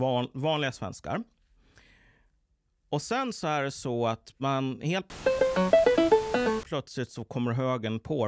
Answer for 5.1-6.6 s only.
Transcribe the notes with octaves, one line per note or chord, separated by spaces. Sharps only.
C5
C5
F#3
E5
B4
E4
A4
B3
A3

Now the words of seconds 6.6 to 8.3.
plötsligt så kommer högen på